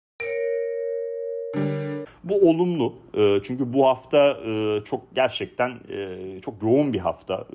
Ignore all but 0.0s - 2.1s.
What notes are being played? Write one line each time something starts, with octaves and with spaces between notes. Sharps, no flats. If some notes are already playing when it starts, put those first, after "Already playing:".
A#4 C#5 D7
D3 G3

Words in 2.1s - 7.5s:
Bu olumlu. E, çünkü bu hafta e, çok gerçekten e, çok yoğun bir hafta.